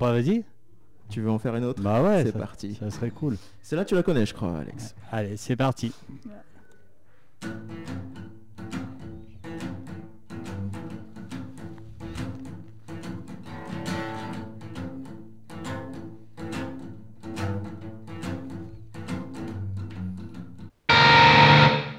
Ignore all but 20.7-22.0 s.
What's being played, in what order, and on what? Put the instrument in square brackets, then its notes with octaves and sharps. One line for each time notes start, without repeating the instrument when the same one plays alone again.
[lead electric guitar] D2 A#4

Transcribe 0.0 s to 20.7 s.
pas, vas-y. Tu veux en faire une autre Bah ouais. C'est parti. Ça serait cool. Celle-là, tu la connais, je crois, Alex. Allez, c'est parti.